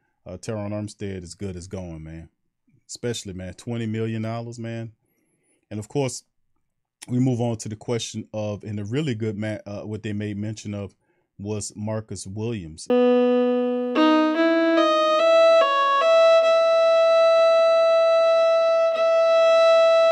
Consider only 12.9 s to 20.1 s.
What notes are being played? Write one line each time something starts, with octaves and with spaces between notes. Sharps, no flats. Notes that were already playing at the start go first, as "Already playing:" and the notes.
Already playing: B3
D#4
E4
D#5
E5
C#5
E5
E5
E5